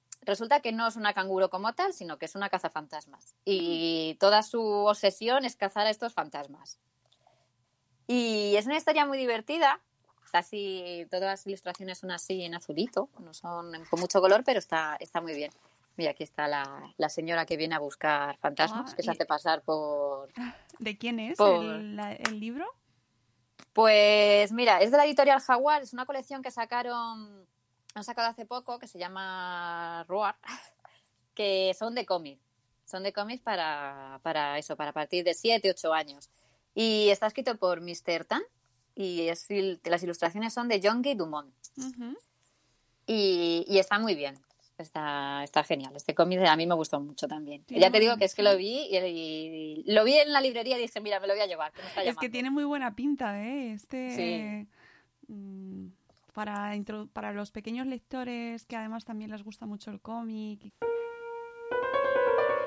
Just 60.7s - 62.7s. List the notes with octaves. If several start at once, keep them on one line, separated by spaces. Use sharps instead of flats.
A#4
B4
C5
C#5
C5
B4
A#4
D5
C#5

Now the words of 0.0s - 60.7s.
Resulta que no es una canguro como tal, sino que es una cazafantasmas. Y toda su obsesión es cazar a estos fantasmas. Y es una historia muy divertida. Está así, todas las ilustraciones son así en azulito, no son con mucho color, pero está, está muy bien. Mira, aquí está la, la señora que viene a buscar fantasmas, Ah, que se hace pasar por, ¿De quién es Por- el, la- el libro? Pues mira, es de la editorial Jaguar, es una colección que sacaron, han sacado hace poco, que se llama Roar, que son de cómic. Son de cómics para, para eso, para partir de 7, 8 años. Y está escrito por Mr. Tan y es, las ilustraciones son de John Guy Dumont. Y, y está muy bien. Está, está genial. Este cómic a mí me gustó mucho también. Tiene ya te digo que es que lo vi y, y- lo vi en la librería y dije, mira, me lo voy a llevar. que me está Es que tiene muy buena pinta, ¿eh? Este... Sí. mm, para, intro- para los pequeños lectores que además también les gusta mucho el cómic y